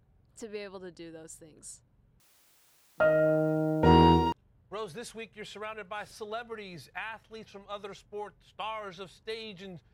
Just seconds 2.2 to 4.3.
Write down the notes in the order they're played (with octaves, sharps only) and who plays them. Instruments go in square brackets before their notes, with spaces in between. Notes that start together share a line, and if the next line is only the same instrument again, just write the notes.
[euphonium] D#3 [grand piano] D#5 F6
[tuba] E2 [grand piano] F#4 A#4 [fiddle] A#5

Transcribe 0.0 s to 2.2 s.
to be able to do those things.